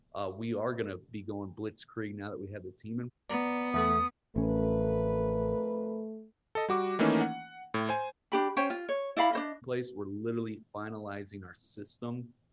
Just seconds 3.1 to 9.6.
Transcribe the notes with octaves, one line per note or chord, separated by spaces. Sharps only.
B3 D5 A#5
E2 A3 A4 D#6
A1 F2 A3 C#4 A#4 B4
A4 D#5
G3 F#4 D6
D#3 E3 A3 A#3 C#4 D#4
F#5
A2
C5 G#5
D4 G4 B5
C#4 C5 C#5 G5
F4
C#5
E4 D5 F5 B5
D4 C5 D#5